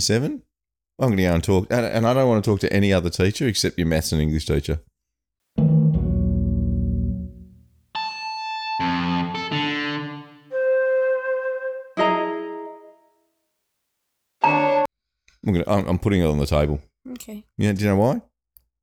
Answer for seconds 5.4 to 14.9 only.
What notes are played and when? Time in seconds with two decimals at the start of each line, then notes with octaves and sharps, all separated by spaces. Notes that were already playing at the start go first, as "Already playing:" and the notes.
5.58 D#3 E3 A3
5.94 A#1 D#2 F#3
7.95 A5
8.80 F2
9.35 A4
9.52 D3
10.51 C5
11.97 E4 G#4 D#5 A#5
14.44 D4 C#5 A#5